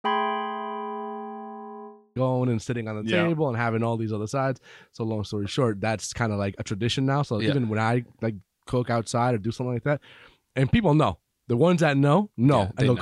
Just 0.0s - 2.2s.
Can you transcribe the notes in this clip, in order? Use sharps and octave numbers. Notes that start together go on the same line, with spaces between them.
A3 G#4 G5 B5 C6 G#6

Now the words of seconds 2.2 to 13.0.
going and sitting on the Yeah. table and having all these other sides. So long story short, that's kind of like a tradition now. So Yeah. even when I like cook outside or do something like that, and people know the ones that know, know, Yeah, and they they'll know.